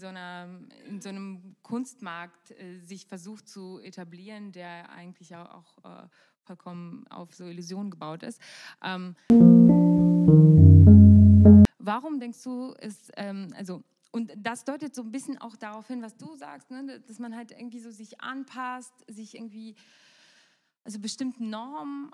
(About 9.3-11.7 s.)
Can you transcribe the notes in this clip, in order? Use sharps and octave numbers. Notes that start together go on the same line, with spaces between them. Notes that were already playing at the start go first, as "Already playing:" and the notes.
Already playing: A#3
F3
D4
F3
D#3
F#2
G#3
F#2
G#3